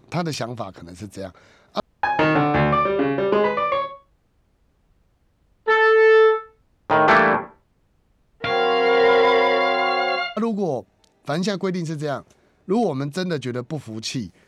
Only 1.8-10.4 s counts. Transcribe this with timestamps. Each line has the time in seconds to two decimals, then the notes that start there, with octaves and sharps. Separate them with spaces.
2.03 G#5
2.19 D#3
2.35 D3
2.54 D2
2.72 D5
2.85 G3
2.99 C#3
3.18 G3
3.32 G#3
3.44 B4
3.57 D5
3.72 C#5
5.68 A4
6.90 A2 D#3
7.08 E3 G3 A3 A#3 D4 E4
8.45 F#3 C4 A#4 C#5 F5 B5